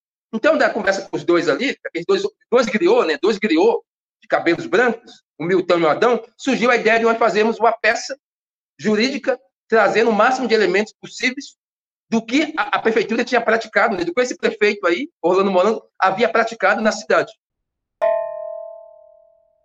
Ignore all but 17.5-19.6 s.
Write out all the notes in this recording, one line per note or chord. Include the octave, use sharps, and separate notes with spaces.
D#5 E5 A5 C6